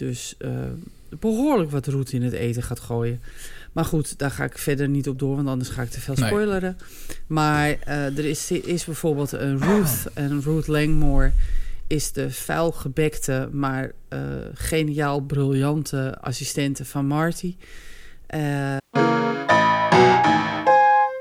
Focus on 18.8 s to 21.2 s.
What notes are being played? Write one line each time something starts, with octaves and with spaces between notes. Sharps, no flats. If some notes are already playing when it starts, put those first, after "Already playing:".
C#3 E3 A#3
A1 D#5 B5 A6
C2 F#2 B2 G#5
A1 D#2
C5 G#5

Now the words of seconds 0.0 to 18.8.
dus uh, behoorlijk wat roet in het eten gaat gooien. Maar goed, daar ga ik verder niet op door, want anders ga ik te veel spoileren. Nee. Maar uh, er is, is bijvoorbeeld een Ruth, en Ruth Langmore is de vuilgebekte, maar uh, geniaal briljante assistente van Marty. Uh,